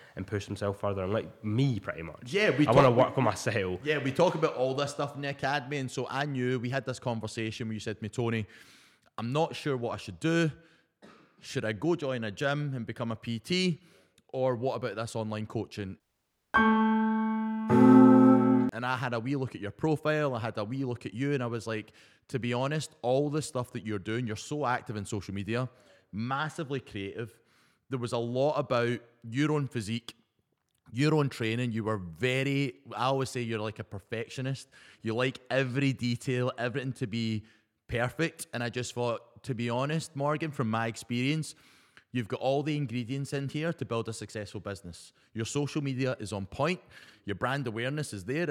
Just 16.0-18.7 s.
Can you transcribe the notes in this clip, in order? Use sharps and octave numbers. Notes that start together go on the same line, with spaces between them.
A3 C#6 G6
B2 A3 C4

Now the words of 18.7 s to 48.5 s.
And I had a wee look at your profile, I had a wee look at you, and I was like, to be honest, all the stuff that you're doing, you're so active in social media, massively creative. There was a lot about your own physique, your own training, you were very, I always say you're like a perfectionist. You like every detail, everything to be perfect. And I just thought, to be honest, Morgan, from my experience, you've got all the ingredients in here to build a successful business. Your social media is on point, your brand awareness is there.